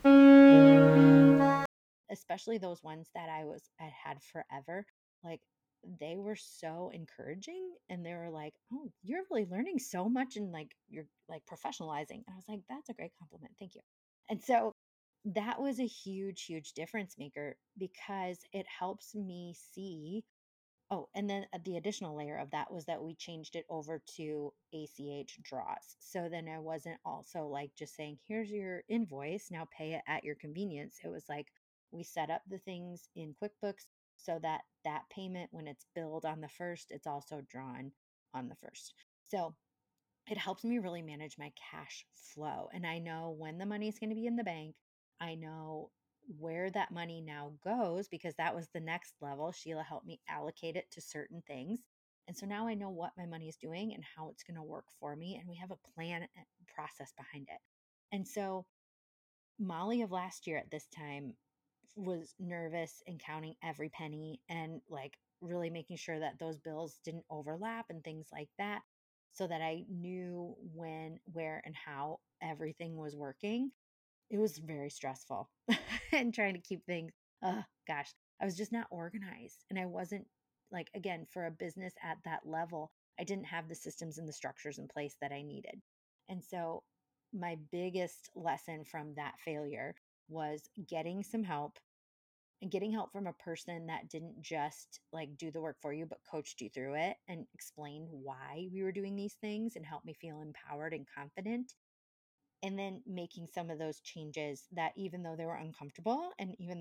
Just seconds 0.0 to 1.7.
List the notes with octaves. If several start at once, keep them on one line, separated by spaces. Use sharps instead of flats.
C#4
D#3
C#4
C#4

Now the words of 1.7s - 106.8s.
especially those ones that I was, I had forever. Like they were so encouraging and they were like, Oh, you're really learning so much and like you're like professionalizing. And I was like, That's a great compliment. Thank you. And so that was a huge, huge difference maker because it helps me see Oh, and then uh, the additional layer of that was that we changed it over to ACH draws. So then I wasn't also like just saying, here's your invoice, now pay it at your convenience. It was like we set up the things in QuickBooks so that that payment, when it's billed on the first, it's also drawn on the first. So it helps me really manage my cash flow. And I know when the money is going to be in the bank. I know where that money now goes because that was the next level. Sheila helped me allocate it to certain things. And so now I know what my money is doing and how it's going to work for me. And we have a plan and process behind it. And so Molly of last year at this time was nervous and counting every penny and like really making sure that those bills didn't overlap and things like that so that I knew when, where, and how everything was working. It was very stressful and trying to keep things, oh gosh, I was just not organized. And I wasn't like, again, for a business at that level, I didn't have the systems and the structures in place that I needed. And so, my biggest lesson from that failure was getting some help and getting help from a person that didn't just like do the work for you, but coached you through it and explained why we were doing these things and helped me feel empowered and confident. And then making some of those changes that, even though they were uncomfortable and even